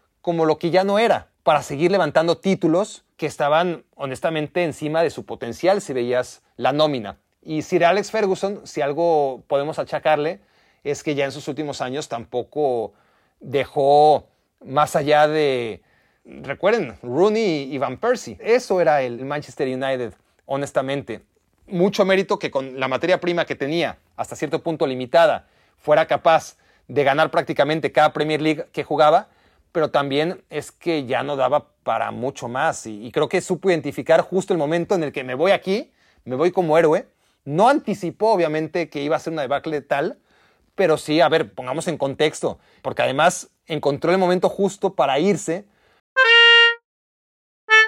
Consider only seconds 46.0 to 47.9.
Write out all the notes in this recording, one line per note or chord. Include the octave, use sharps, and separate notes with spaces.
C5
A#4
A4